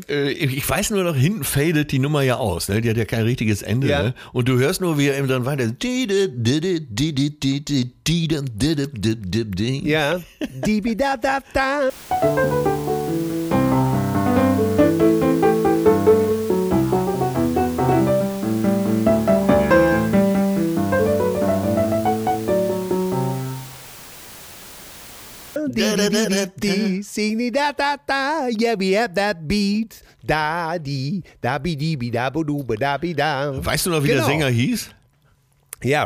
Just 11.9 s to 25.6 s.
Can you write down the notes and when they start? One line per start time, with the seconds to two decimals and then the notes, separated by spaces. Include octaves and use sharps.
12.11 F#5
12.22 D3 E5
12.37 C5
12.44 D2
12.51 B4
12.66 D3 G4
12.87 A3 F#4
13.08 E3
13.30 E3
13.51 C2 C4
13.72 C3
13.93 G2
14.15 G2
14.26 B3
14.36 G2 C4
14.58 A3
14.78 E3 D4
15.00 A3 E4
15.21 E3 C4
15.42 A3 G4
15.65 E3 G4
15.86 G2 A4
16.07 A3 A4
16.28 A3
16.50 F#3
16.71 C2 E4
16.92 F#3 F#4
17.07 G4
17.14 C3
17.21 F#4
17.35 E2 E4
17.56 E2 F#4
17.78 C3 F#4
17.89 F#4
17.92 E4
17.99 G3
18.07 D5
18.20 G3
18.43 A2
18.64 G3
18.86 A2
19.06 D2 E5
19.28 G3 E5
19.49 D2 D5
19.70 E3 C5
19.92 A2
20.13 G3
20.35 G3
20.56 E3
20.77 G2
20.92 C5
20.99 A3
21.06 D5
21.20 F#3 B4
21.35 D5
21.42 G2
21.48 E5
21.63 A2 D5
21.77 E5
21.84 A2
21.92 E5
22.05 A3 F#5
22.27 A2 F#5
22.48 F#3 D5
22.69 F#3
22.91 F#3
23.12 C3